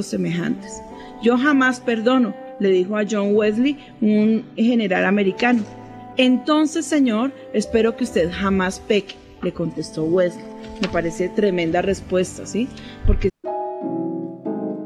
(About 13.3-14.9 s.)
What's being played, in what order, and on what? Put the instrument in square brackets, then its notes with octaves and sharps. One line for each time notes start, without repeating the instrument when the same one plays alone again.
[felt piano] F#4 D#5 E5 G#5
C3 E3 F#3 C#4
D#3 F#3 G#3 A3 C4 D#4